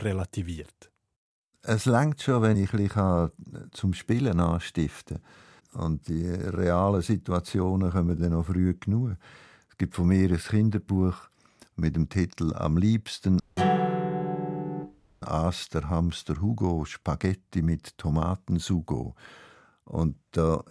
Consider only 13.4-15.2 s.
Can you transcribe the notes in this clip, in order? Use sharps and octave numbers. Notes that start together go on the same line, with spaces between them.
D3 E3 F#3 G3